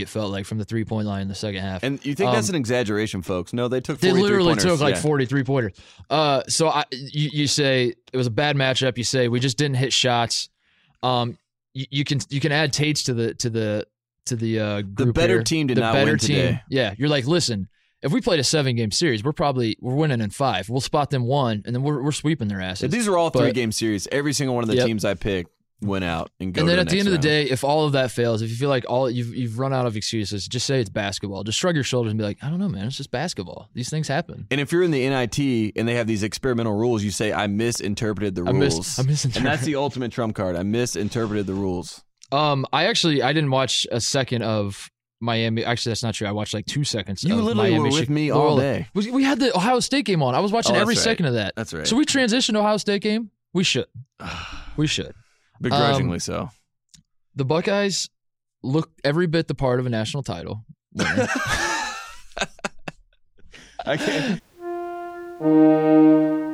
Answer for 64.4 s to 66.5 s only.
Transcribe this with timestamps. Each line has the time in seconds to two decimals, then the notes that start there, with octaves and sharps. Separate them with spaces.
64.56 F4
65.42 D#3 D#4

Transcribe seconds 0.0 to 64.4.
It felt like from the three point line in the second half. Mm-hmm. and you think that's Um, an exaggeration, folks? No, they took. They literally pointers. took like Yeah. 43 pointers. Uh, so I, you, you say it was a bad matchup. You say we just didn't hit shots. Um, you, you can you can add Tates to the to the to the uh, group better here. team did the not better win team, today. Yeah, you're like, listen, if we played a seven game series, we're probably we're winning in five. We'll spot them one, and then we're we're sweeping their asses. If these are all three But- game series. Every single one of the Yep. teams I picked went out and go. and then the at the end of the day, if all of that fails, if you feel like all you've you've run out of excuses, just say it's basketball. Just shrug your shoulders and be like, I don't know, man, it's just basketball. These things happen. And if you're in the NIT and they have these experimental rules, you say I misinterpreted the I rules. mis- I misinterpreted. And that's the ultimate trump card. I misinterpreted the rules. Um, I actually I didn't watch a second of Miami. Actually, that's not true. I watched like two seconds. You of literally Miami were with me all day. We, we had the Ohio State game on. I was watching Oh, every right. second of that. That's right. So we transitioned to Ohio State game. We should. we should. Begrudgingly Um, so. The Buckeyes look every bit the part of a national title. I can't.